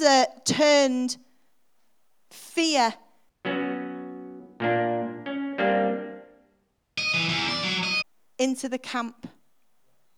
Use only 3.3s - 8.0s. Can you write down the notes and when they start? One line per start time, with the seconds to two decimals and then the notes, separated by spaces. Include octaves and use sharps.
3.45 F#3 B3 C#4 F#4
4.60 A#2 A#3 D4
5.26 C#4
5.58 G3 A#3 C4 D4
6.98 D#5
7.14 E3
7.29 E2
7.48 D5
7.63 F#3
7.83 D#5